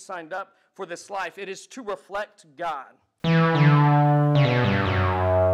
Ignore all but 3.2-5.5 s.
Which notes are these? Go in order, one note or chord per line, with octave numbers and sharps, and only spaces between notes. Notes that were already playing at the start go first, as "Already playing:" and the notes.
E3
D3
C#3
B2
G2
F#2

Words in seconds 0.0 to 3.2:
signed up for this life, it is to reflect God.